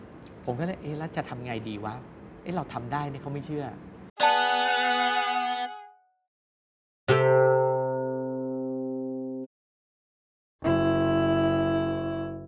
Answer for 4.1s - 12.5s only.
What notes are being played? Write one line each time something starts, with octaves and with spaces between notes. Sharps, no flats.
B3 G#4 D5 F#5 A5
C3 G4 A4
F#1 E4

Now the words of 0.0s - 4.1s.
ผมก็เลยเอ๊ะแล้วจะทำไงดีวะเอ๊ะเราทำได้เนี่ยเขาไม่เชื่อ